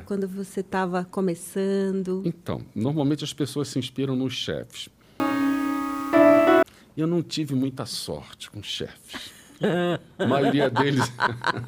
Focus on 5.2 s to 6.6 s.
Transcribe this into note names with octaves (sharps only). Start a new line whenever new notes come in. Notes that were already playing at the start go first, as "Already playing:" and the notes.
Already playing: C#4 D#4
D4 E4
E4 F#4